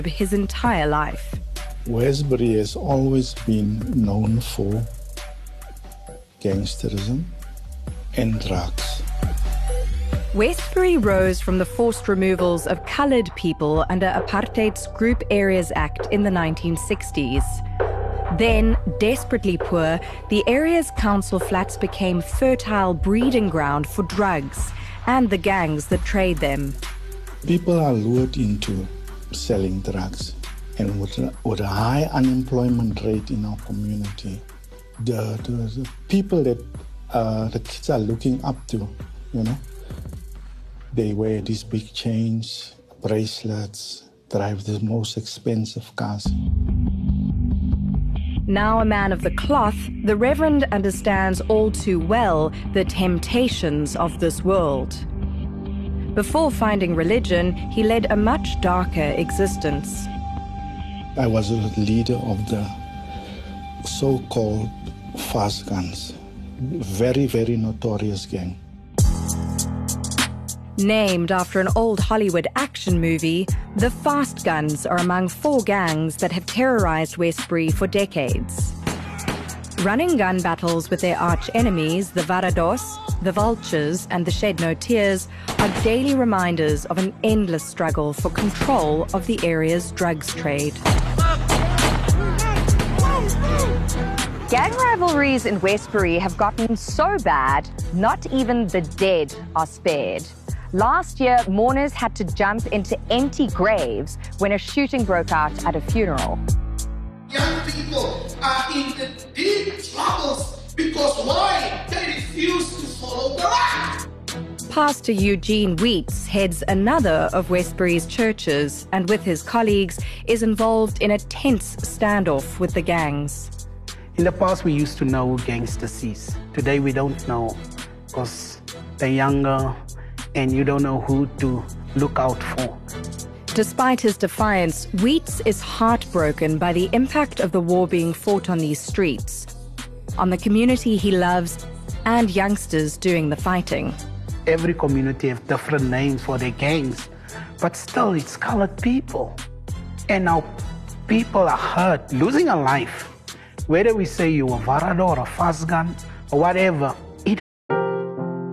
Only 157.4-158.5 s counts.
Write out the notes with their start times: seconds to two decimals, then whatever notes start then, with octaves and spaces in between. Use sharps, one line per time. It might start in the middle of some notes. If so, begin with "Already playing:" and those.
157.69 C3 F3 C4 G4 A#4
158.17 C3 F3 C4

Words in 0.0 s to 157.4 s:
his entire life. Westbury has always been known for gangsterism and drugs. Westbury rose from the forced removals of coloured people under apartheid's Group Areas Act in the 1960s. Then, desperately poor, the area's council flats became fertile breeding ground for drugs and the gangs that trade them. People are lured into selling drugs, and with a, with a high unemployment rate in our community, the, the, the people that uh, the kids are looking up to, you know, they wear these big chains, bracelets, drive the most expensive cars. Now a man of the cloth, the Reverend understands all too well the temptations of this world. Before finding religion, he led a much darker existence. I was a leader of the so called fast guns, very, very notorious gang. Named after an old Hollywood action movie, the Fast Guns are among four gangs that have terrorized Westbury for decades. Running gun battles with their arch enemies, the Varados, the Vultures, and the Shed No Tears, are daily reminders of an endless struggle for control of the area's drugs trade. Gang rivalries in Westbury have gotten so bad, not even the dead are spared. Last year, mourners had to jump into empty graves when a shooting broke out at a funeral. Young people are in the deep troubles because why? They refuse to follow the light. Pastor Eugene Wheats heads another of Westbury's churches and with his colleagues is involved in a tense standoff with the gangs. In the past, we used to know gangsters. Today, we don't know because they're younger and you don't know who to look out for. Despite his defiance, Wheats is heartbroken by the impact of the war being fought on these streets, on the community he loves, and youngsters doing the fighting. Every community have different names for their gangs, but still it's colored people. And now people are hurt, losing a life. Whether we say you're a Varado or a fast gun or whatever, it